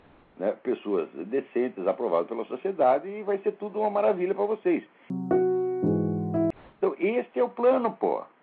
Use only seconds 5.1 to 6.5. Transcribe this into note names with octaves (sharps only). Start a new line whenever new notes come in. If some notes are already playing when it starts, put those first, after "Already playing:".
Already playing: C3 F#3
F#4
G#2 E3 G#3
E4